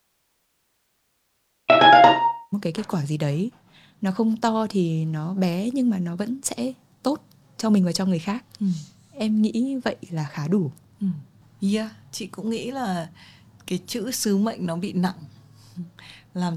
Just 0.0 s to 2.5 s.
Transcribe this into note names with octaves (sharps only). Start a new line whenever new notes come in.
E5
G#5
F5
A#5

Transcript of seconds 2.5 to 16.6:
một cái kết quả gì đấy nó không to thì nó bé nhưng mà nó vẫn sẽ tốt cho mình và cho người khác ừ. em nghĩ vậy là khá đủ ừ. yeah chị cũng nghĩ là cái chữ sứ mệnh nó bị nặng làm